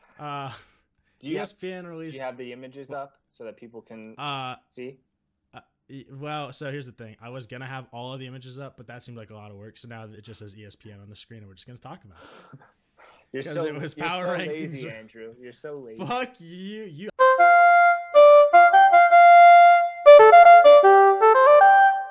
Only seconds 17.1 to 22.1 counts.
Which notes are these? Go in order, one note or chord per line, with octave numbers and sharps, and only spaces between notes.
C5
F5
D5
F5
G5
F5
F5
D5
A4
F5
F5
D5
G4
A4
C5
D5
G5